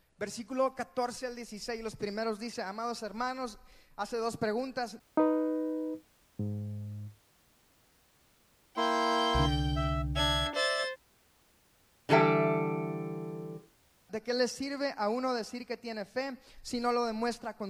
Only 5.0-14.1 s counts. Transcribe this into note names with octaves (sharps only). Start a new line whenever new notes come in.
D#4 B4
G#2
A#3 E4 G5 C6 G6
C2 D3
E5
D4 E5 G#6
C5 D5 E5 A6
D3 E3 G3 A4 E5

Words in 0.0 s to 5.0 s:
Versículo 14 al 16, los primeros dice, amados hermanos, hace dos preguntas.